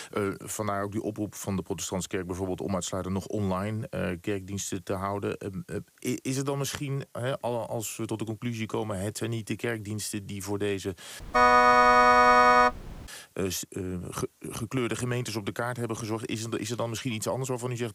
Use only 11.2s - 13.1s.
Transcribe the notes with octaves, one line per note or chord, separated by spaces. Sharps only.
B3 D#5 C#6